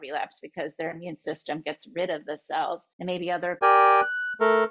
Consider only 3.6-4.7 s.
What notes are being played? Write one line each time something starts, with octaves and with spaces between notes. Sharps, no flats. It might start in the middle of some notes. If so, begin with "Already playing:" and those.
G4 A#4 D5 G5 G#5
F#6
A3 A4 A#4